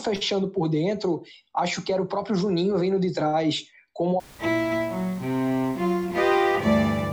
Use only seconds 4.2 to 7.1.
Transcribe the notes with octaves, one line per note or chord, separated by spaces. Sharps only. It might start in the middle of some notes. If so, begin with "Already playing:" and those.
A#2 E4
F#3
C3
F#3 F4
F4 G4 B4 D#5
D2 G2 E3 D5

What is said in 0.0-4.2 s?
fechando por dentro, acho que era o próprio Juninho vindo de trás como